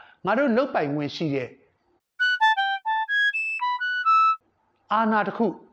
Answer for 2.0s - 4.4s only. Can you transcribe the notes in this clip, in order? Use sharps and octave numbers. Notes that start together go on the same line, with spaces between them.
F#6
A5
G5
A5
G#6
E7
B5
F#6
E6